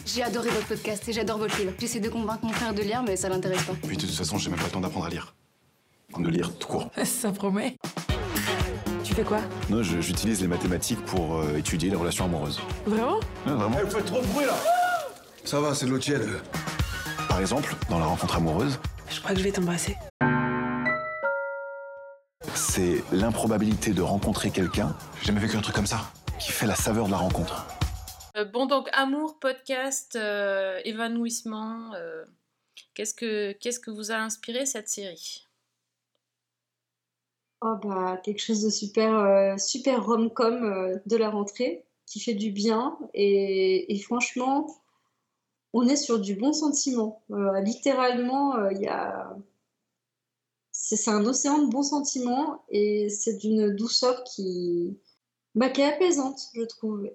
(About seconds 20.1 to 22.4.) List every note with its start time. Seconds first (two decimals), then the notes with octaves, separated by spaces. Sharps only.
20.21 D2 B2 A5 G6
20.86 D#5 E6 B6
21.23 C#5 A#5 F6